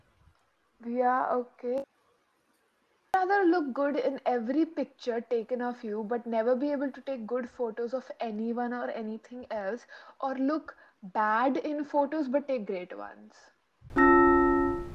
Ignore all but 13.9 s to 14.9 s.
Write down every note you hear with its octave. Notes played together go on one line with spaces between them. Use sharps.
C#4 F4 A5 E6 A#6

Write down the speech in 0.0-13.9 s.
Yeah, okay. Rather look good in every picture taken of you, but never be able to take good photos of anyone or anything else, or look bad in photos but take great ones.